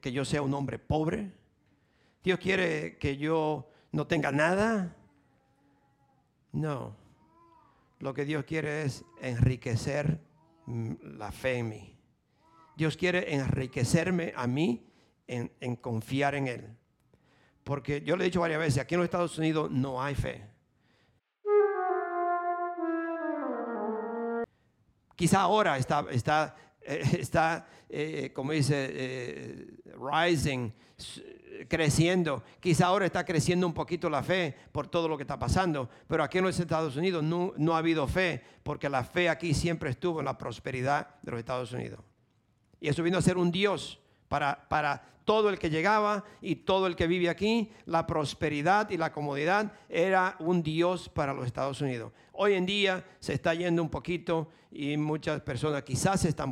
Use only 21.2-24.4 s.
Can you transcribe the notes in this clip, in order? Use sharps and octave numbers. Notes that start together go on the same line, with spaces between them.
G#4
G4
F#4
F4
E4
D#4
D4
C4
B3
A#3
A#3
G#3
A3
A#3